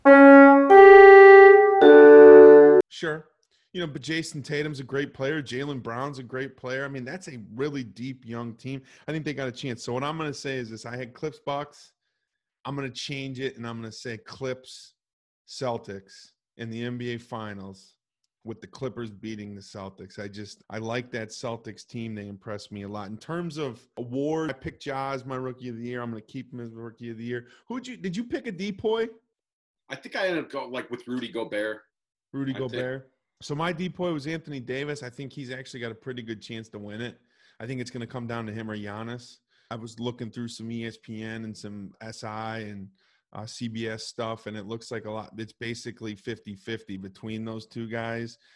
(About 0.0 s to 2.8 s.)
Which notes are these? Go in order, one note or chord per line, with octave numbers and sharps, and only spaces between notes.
C#4
G4 G#4 G5
D3 F#4